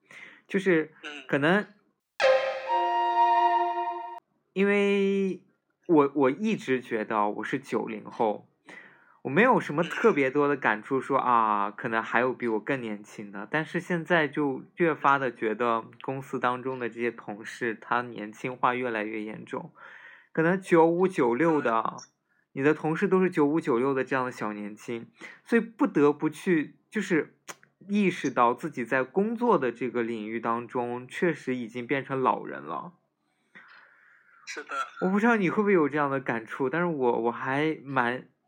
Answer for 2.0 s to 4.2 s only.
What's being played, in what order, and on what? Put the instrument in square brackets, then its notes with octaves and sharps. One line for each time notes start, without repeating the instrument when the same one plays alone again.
[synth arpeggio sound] C5 D#5 G5
[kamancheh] F4 A#5